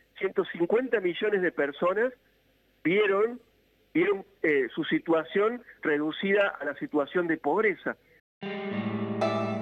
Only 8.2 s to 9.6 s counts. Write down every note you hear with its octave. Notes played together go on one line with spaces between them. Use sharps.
G3 G#3
A2 G3 G#3
E3 D5 E5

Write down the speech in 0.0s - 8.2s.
150 millones de personas vieron, vieron eh, su situación reducida a la situación de pobreza.